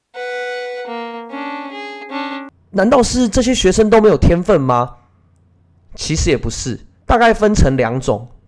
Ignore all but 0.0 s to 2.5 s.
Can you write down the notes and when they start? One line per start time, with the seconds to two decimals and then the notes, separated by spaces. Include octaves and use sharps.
0.15 B4 F#5
0.87 A#3
1.30 C#4 D4
1.71 G#4
2.10 C#4 D4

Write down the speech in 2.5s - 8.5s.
难道是这些学生都没有天分吗？其实也不是，大概分成两种。